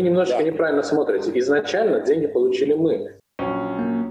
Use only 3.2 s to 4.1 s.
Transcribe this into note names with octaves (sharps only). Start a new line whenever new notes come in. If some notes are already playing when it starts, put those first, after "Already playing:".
A#1 F#3 C#4
A#3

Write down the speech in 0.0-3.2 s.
немножечко да. неправильно смотрите. Изначально деньги получили мы,